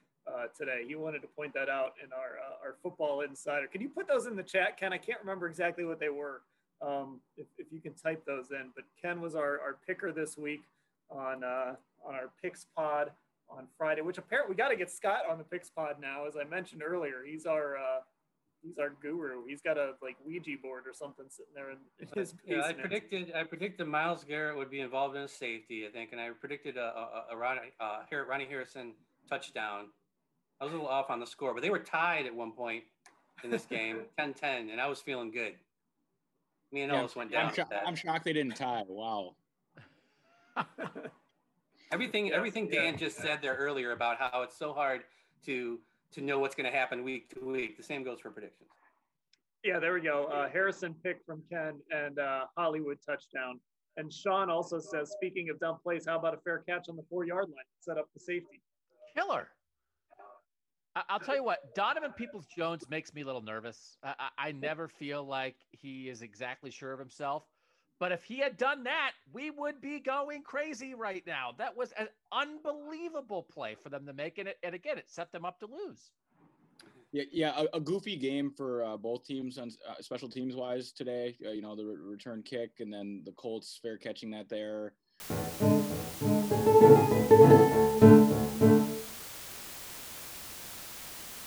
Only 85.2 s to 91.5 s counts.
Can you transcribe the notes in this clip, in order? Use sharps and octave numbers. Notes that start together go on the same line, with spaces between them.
E2
D3 G#3
E2
D3 G#3
D2 G#4
A4
C#3 E3 B3 A4
G#4
D2 B4
A4
C#3 E3 B3
A4
D2
D3 A3
D2
D3 A3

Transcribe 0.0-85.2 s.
uh, today. He wanted to point that out in our uh, our football insider. Can you put those in the chat, Ken? I can't remember exactly what they were. Um, if, if you can type those in, but Ken was our, our picker this week on uh, on our picks pod on Friday, which apparently we got to get Scott on the picks pod now. As I mentioned earlier, he's our uh, he's our guru. He's got a like Ouija board or something sitting there in, in his basement. Yeah, I predicted I predicted Myles Garrett would be involved in a safety, I think, and I predicted a, a, a Ronnie, uh, Ronnie Harrison touchdown. I was a little off on the score, but they were tied at one point in this game, 10-10, and I was feeling good. Me and yeah, Ellis went down. I'm, sho- I'm, shocked they didn't tie. Wow. everything yes, everything Dan yeah. just said there earlier about how it's so hard to to know what's going to happen week to week. The same goes for predictions. Yeah, there we go. Uh, Harrison pick from Ken and uh, Hollywood touchdown. And Sean also says, speaking of dumb plays, how about a fair catch on the four yard line? Set up the safety. Killer. I'll tell you what, Donovan Peoples Jones makes me a little nervous. I, I, never feel like he is exactly sure of himself. But if he had done that, we would be going crazy right now. That was an unbelievable play for them to make. And, it, and again, it set them up to lose. Yeah, yeah, a, a goofy game for uh, both teams on uh, special teams wise today. Uh, you know, the re- return kick and then the Colts fair catching that there.